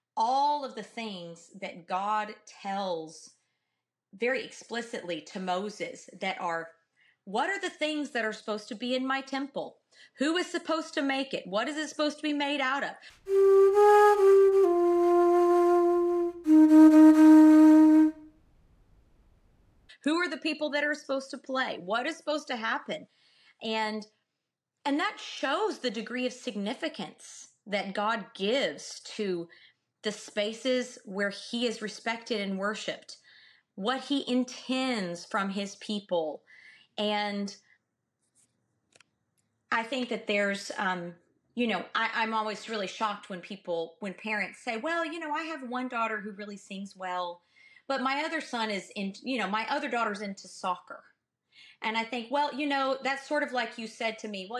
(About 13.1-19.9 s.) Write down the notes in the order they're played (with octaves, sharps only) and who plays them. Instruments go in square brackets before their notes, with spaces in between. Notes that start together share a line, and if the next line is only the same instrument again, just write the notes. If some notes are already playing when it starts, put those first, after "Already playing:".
[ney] G4
G#4
G4
G4
F4
D#4
D#4
D#4
D#4